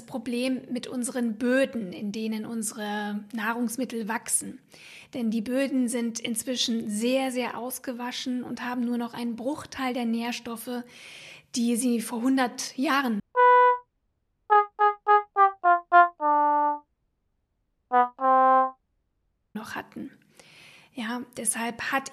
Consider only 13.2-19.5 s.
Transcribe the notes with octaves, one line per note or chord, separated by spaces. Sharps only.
B4
G#4
G#4
G#4
G4
F4
F4
D4
B3
C4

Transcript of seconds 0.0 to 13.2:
Problem mit unseren Böden, in denen unsere Nahrungsmittel wachsen. Denn die Böden sind inzwischen sehr, sehr ausgewaschen und haben nur noch einen Bruchteil der Nährstoffe, die sie vor 100 Jahren